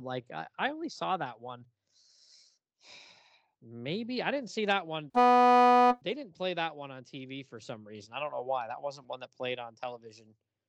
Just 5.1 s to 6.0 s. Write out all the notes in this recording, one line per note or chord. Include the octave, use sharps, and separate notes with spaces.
B3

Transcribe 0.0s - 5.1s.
Like I, I only saw that one. Maybe I didn't see that one.